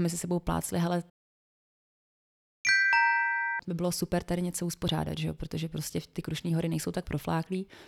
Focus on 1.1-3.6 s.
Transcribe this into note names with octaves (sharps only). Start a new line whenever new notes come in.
G6 B6 D7
A#5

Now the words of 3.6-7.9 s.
by bylo super tady něco uspořádat, že jo? protože prostě ty Krušní hory nejsou tak profláklí,